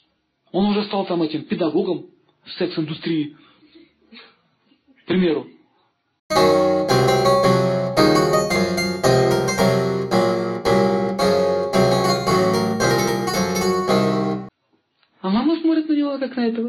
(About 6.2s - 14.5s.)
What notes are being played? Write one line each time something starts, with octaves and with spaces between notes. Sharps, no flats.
D#4
F#2 D#3 F#3 C#4
C#2 C3 F#3 C4
C4
C#4
F2 C3 F#3
D#2 C#3 F3 D#4
F#4
D#5
F#2 F3 F5
F5
C#2 C3 F3 D#5
A#4
C5
F2 C3 F#3 A#4
A#1 A#2 F#3
C2 A#2 F#3
F#2 C#3 F3 C#4
C#2 C3 F#3 C4
C#4
F#4
F4
A1 A2 F#3 F#4
A#4
C2 A#2 F3 C5
A#4
A4
A#4
F#4
F#2 F3 A4
A4
F#4
C2 C3 D#3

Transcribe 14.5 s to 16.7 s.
А мама смотрит на него, как на этого.